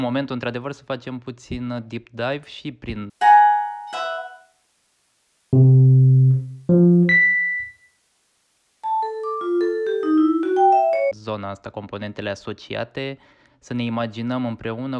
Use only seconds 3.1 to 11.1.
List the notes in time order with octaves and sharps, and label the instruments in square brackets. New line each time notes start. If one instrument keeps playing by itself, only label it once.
[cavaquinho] F#5 G#5 A#5
B4 E5 F#5
[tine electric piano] C3
F3
B6
[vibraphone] A5
A4
D6
F4
A4
G4
D#4
E4
F#4
G5
E5
C#5